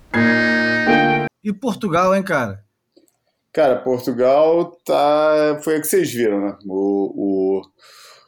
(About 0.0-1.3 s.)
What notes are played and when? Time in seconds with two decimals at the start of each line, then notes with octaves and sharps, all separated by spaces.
0.14 A#2 A#3 D#4 G#6 C7
0.87 D3 A3 F4 A#4 F5 G5 G#5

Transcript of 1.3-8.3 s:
e Portugal, hein, cara? Cara, Portugal tá. Foi o que vocês viram, né? O, o,